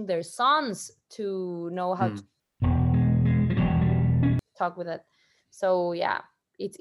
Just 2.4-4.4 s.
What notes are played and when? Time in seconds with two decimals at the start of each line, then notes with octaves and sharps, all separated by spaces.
2.62 E1 E2 B2
2.94 G#3
3.25 G#3
3.50 F3
3.57 E1 E2 B2 F#3
3.81 G3
4.23 C#4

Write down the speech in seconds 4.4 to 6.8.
talk with it. So yeah it's